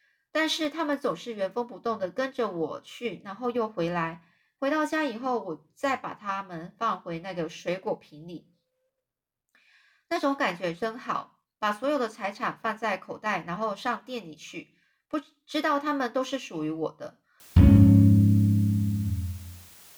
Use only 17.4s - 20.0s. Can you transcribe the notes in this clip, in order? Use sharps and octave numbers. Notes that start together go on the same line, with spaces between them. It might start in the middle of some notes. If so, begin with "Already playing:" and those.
F2 G#2 G3 C#4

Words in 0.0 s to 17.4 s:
但是他们总是原封不动的跟着我去，然后又回来。回到家以后，我再把它们放回那个水果瓶里，那种感觉真好。把所有的财产放在口袋，然后上店里去，不知道它们都是属于我的。